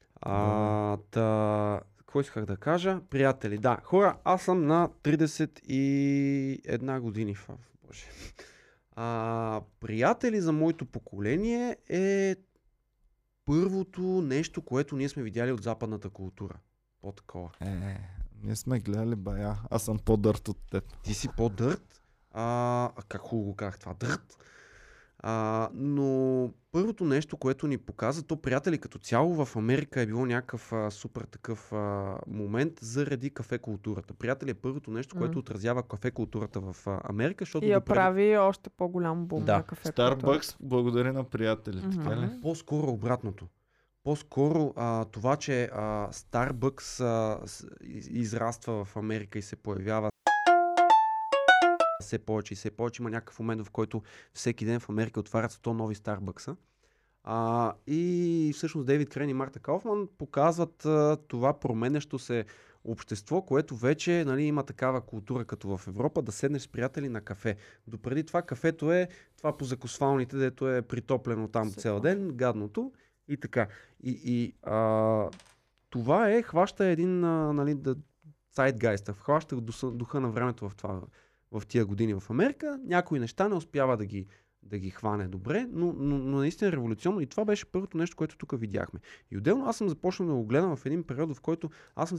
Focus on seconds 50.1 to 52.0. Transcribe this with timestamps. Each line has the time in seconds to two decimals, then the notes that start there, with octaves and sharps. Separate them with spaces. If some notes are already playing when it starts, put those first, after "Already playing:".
50.27 G#5
50.46 F4
50.77 F4
50.90 A5
51.32 C#5
51.48 F#5
51.62 F4
51.80 E5